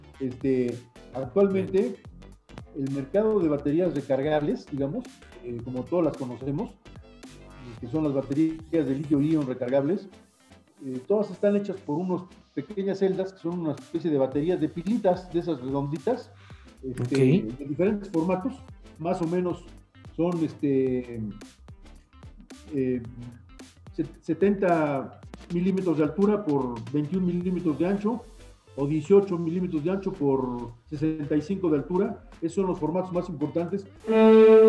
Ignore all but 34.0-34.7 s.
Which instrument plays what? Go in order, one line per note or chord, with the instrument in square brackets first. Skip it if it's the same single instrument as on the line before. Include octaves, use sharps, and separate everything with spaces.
[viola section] A3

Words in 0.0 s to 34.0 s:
Este, actualmente, el mercado de baterías recargables, digamos, eh, como todas las conocemos, que son las baterías de litio-ion recargables, eh, todas están hechas por unas pequeñas celdas que son una especie de baterías de pilitas, de esas redonditas, este, de diferentes formatos, más o menos son este, 70 eh, milímetros de altura por 21 milímetros de ancho o 18 milímetros de ancho por 65 de altura. Esos son los formatos más importantes.